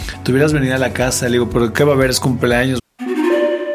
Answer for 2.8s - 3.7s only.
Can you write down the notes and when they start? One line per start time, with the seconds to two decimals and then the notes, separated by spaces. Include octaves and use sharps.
2.99 B3
3.07 F#4
3.15 D#4
3.23 F4
3.31 D5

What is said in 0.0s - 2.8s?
Tuvieras venido a la casa. Le digo, ¿pero qué va a haber? ¿Es cumpleaños?